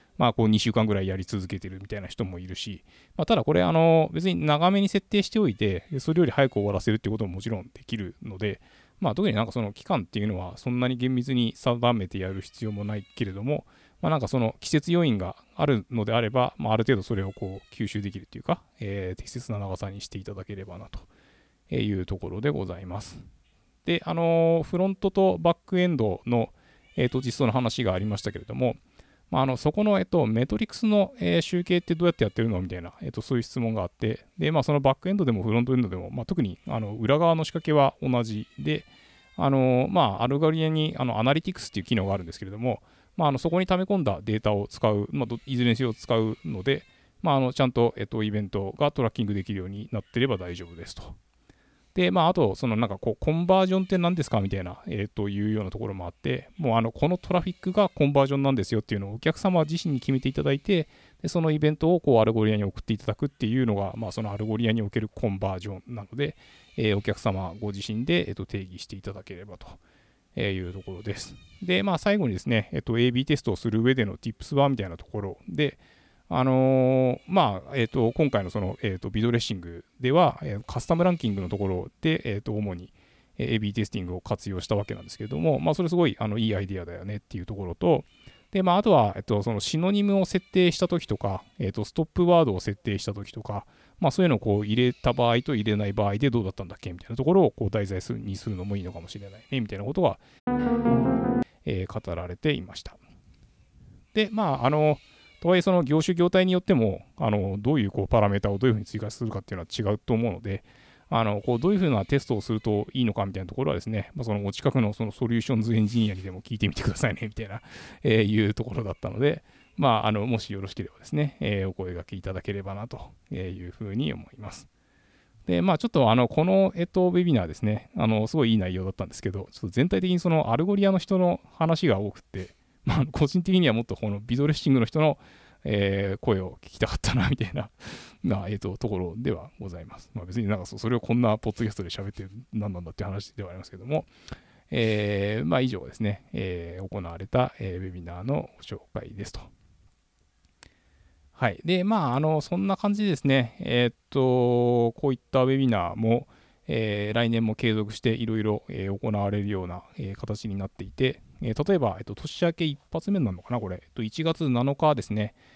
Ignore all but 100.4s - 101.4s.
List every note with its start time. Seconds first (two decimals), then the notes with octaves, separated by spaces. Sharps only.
100.47 D2 B3
100.66 A#3
100.85 C3 F3 A3 A#3 C#4
101.05 A#3 C4
101.24 B3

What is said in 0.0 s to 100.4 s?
まあ、こう2週間ぐらいやり続けてるみたいな人もいるし、まあ、ただこれ、あの、別に長めに設定しておいて、それより早く終わらせるっていうことももちろんできるので、まあ、特になんかその期間っていうのはそんなに厳密に定めてやる必要もないけれども、まあ、なんかその季節要因があるのであれば、まあ、ある程度それをこう吸収できるというか、えー、適切な長さにしていただければなというところでございます。で、あのー、フロントとバックエンドの、えー、と実装の話がありましたけれども、まあ、あのそこの、えっと、メトリクスの、えー、集計ってどうやってやってるのみたいな、えっと、そういう質問があって、で、まあ、そのバックエンドでもフロントエンドでも、まあ、特にあの裏側の仕掛けは同じで、あのまあ、 Algolia にあのアナリティクスっていう機能があるんですけれども、まあ、あのそこに溜め込んだデータを使う、まあ、いずれにせよ使うので、まあ、あのちゃんと、えっと、イベントがトラッキングできるようになっていれば大丈夫ですと。で、まあ、あと、そのなんかこう、コンバージョンって何ですかみたいな、えっ、と、いうようなところもあって、もうあの、このトラフィックがコンバージョンなんですよっていうのをお客様自身に決めていただいて、でそのイベントをこう、 Algolia に送っていただくっていうのが、まあ、その Algolia におけるコンバージョンなので、えー、お客様ご自身で、えっ、と、定義していただければと。えいうところです。で、まあ、最後にですね、えっと、AB テストをする上での Tips はみたいなところで、あのー、まあ、えっ、と、今回のその、えっ、と、 Videdressing では、えカスタムランキングのところで、えっ、と、主に AB テスティングを活用したわけなんですけれども、まあ、それすごい、あの、いいアイデアだよねっていうところと、で、まあ、あとは、えっと、そのシノニムを設定したときとか、えっと、ストップワードを設定したときとか、まあ、そういうのをこう入れた場合と入れない場合でどうだったんだっけみたいなところをこう題材にするのもいいのかもしれないね、みたいなことが、